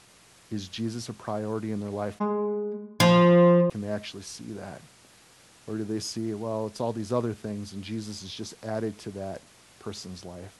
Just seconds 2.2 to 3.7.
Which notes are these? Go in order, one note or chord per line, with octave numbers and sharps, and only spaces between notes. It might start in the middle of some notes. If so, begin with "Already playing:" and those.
Already playing: G#3
F3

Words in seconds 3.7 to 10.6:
Can they actually see that? Or do they see, well, it's all these other things and Jesus is just added to that person's life?